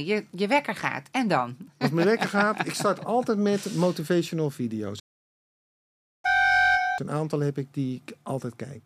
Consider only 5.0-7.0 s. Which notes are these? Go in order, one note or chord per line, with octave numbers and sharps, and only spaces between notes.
F#5 G5